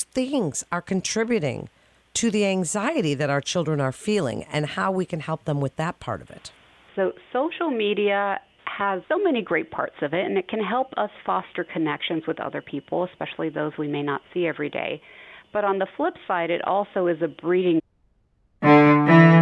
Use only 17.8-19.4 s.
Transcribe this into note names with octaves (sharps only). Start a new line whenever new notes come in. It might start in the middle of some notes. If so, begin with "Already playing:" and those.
D3
E3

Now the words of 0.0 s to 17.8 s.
things are contributing to the anxiety that our children are feeling, and how we can help them with that part of it. So, social media has so many great parts of it, and it can help us foster connections with other people, especially those we may not see every day. But on the flip side, it also is a breeding